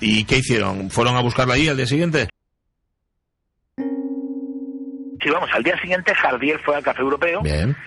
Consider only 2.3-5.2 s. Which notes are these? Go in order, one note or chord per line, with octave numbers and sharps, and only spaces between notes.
C4 C#4 A#4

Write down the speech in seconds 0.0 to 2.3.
¿Y qué hicieron? ¿Fueron a buscarla allí al día siguiente?